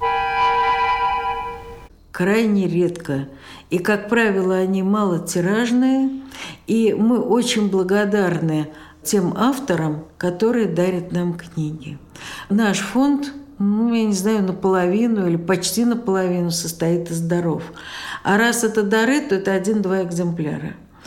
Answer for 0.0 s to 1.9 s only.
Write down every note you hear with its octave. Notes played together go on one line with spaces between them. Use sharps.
A#4 G5 G#5 B5